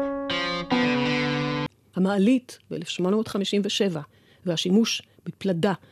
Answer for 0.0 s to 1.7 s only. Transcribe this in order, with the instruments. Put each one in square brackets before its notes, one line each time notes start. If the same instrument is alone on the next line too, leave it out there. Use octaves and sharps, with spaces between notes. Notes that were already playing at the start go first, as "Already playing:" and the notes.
Already playing: [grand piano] C#4
[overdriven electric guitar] F3
[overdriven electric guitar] F3 [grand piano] B3
[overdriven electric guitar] D3
C#3
D3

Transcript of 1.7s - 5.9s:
המעלית ב-1857 והשימוש בפלדה